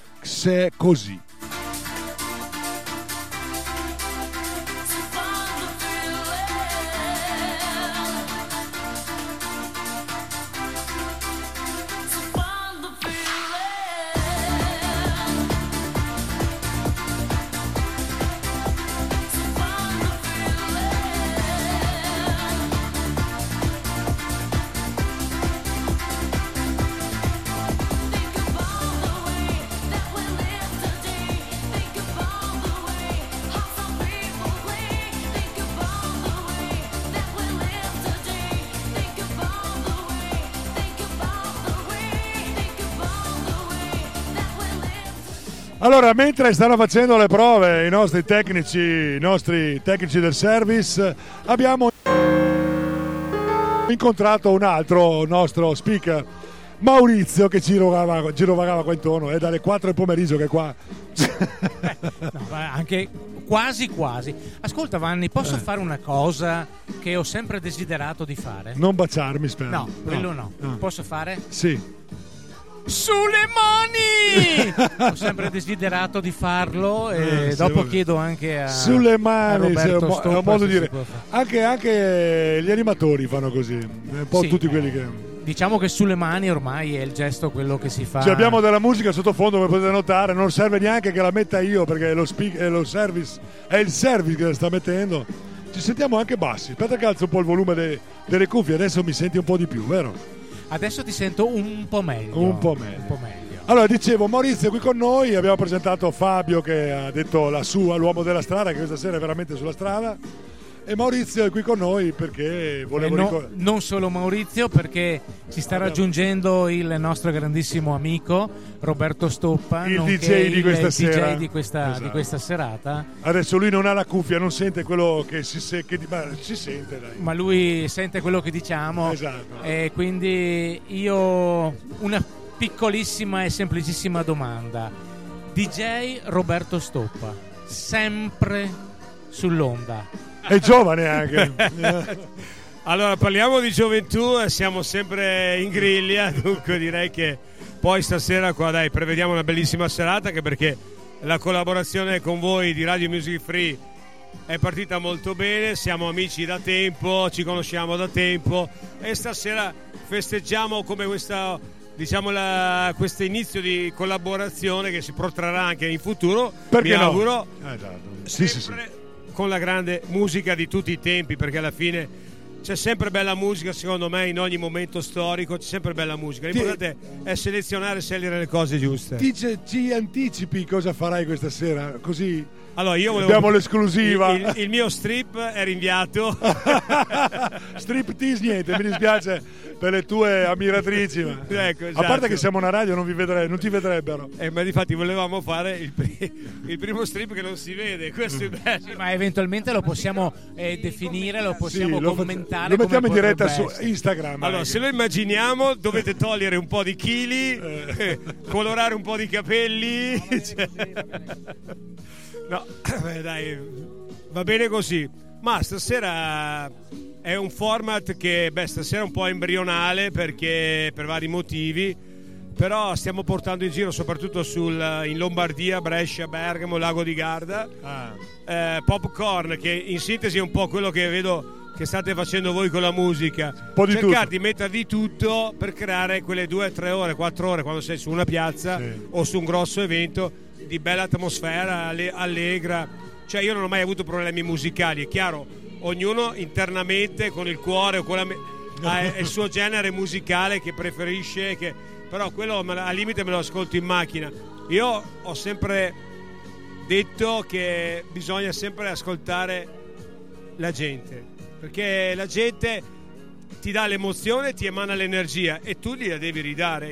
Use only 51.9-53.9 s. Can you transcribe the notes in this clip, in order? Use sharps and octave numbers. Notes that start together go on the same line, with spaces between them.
D#2 D#3 F#3 C5
G#4
A4
A4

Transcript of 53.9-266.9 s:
incontrato un altro nostro speaker, Maurizio, che girovagava, girovagava qua intorno. È dalle 4 del pomeriggio che è qua. No, ma anche quasi quasi. Ascolta Vanni, posso Eh. fare una cosa che ho sempre desiderato di fare? Non baciarmi, spero. No, quello no. Ah. Posso fare? Sì. Sulle mani! ho sempre desiderato di farlo e Eh, dopo vabbè. chiedo anche a Sulle mani, a è mo- è un Stoppa modo di dire. Anche, anche gli animatori fanno così, un po' Sì, tutti eh. quelli che. Diciamo che sulle mani ormai è il gesto quello che si fa. Cioè, abbiamo della musica sottofondo, come potete notare, non serve neanche che la metta io perché lo, speak- è lo service, è il service che la sta mettendo. Ci sentiamo anche bassi. Aspetta che alzo un po' il volume de- delle cuffie, adesso mi senti un po' di più, vero? Adesso ti sento un po' meglio. Un po' meglio. Un po' meglio. Allora, dicevo, Maurizio è qui con noi, abbiamo presentato Fabio che ha detto la sua, l'uomo della strada, che questa sera è veramente sulla strada. E Maurizio è qui con noi perché volevo no- ricordare. non solo Maurizio, perché ci sta raggiungendo il nostro grandissimo amico Roberto Stoppa, Il DJ di il questa DJ sera. di questa, Esatto. di questa serata. Adesso lui non ha la cuffia, non sente quello che si, se- che di- ma si sente, dai. Ma lui sente quello che diciamo. Esatto. E quindi io una piccolissima e semplicissima domanda. DJ Roberto Stoppa, sempre sull'onda. È giovane anche. Allora, parliamo di gioventù e siamo sempre in griglia, dunque direi che poi stasera qua dai, prevediamo una bellissima serata anche perché la collaborazione con voi di Radio Music Free è partita molto bene, siamo amici da tempo, ci conosciamo da tempo e stasera festeggiamo come questa diciamo la- questo inizio di collaborazione che si protrarrà anche in futuro. Perché Mi no? auguro Eh, esatto. Sì, sì, sì. Con la grande musica di tutti i tempi perché alla fine c'è sempre bella musica secondo me in ogni momento storico c'è sempre bella musica l'importante è selezionare e scegliere le cose giuste Dice, ci anticipi cosa farai questa sera? Così allora io volevo abbiamo l'esclusiva. il, il- il mio strip è rinviato Striptease niente, mi dispiace per le tue ammiratrici. Ma... Ecco, A esatto. parte che siamo una radio, non, vi vedrei- non ti vedrebbero. Eh, ma infatti volevamo fare il, pri- il primo strip che non si vede questo è bello Ma eventualmente lo possiamo eh, definire, lo possiamo Sì, lo, commentare. lo mettiamo in diretta su. Instagram. Allora, anche. se lo immaginiamo, dovete togliere un po' di chili, eh, colorare un po' di capelli. cioè- No, beh, dai, va bene così. Ma stasera è un format che, beh, stasera è un po' embrionale perché per vari motivi. Però stiamo portando in giro soprattutto sul- in Lombardia, Brescia, Bergamo, Lago di Garda Ah, eh, popcorn che in sintesi è un po' quello che vedo che state facendo voi con la musica po' di cercare tutto. di mettere di tutto per creare quelle due, tre ore, quattro ore quando sei su una piazza Sì. o su un grosso evento di bella atmosfera alle- allegra. Cioè io non ho mai avuto problemi musicali è chiaro. Ognuno internamente con il cuore o con la me- ha il suo genere musicale che preferisce che- però quello al limite me lo ascolto in macchina. Io ho sempre detto che bisogna sempre ascoltare la gente, perché la gente ti dà l'emozione, ti emana l'energia e tu gliela devi ridare.